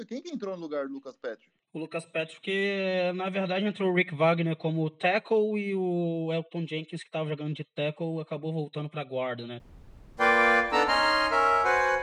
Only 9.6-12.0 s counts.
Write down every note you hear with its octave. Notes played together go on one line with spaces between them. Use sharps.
A#3 F4 B4 D5 F5 G5
B3 D4 D#4 A4 A#5 E6
C#4 D#4 D#5 G#5 C6 F6
C#4 A#4 E5
F#4 B4 C5 F#5 G#5